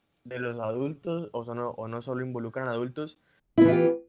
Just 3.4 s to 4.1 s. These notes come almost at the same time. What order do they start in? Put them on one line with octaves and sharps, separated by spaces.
E4 B3 E3 F4 G4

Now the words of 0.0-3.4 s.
de los adultos o, no solo involucran adultos,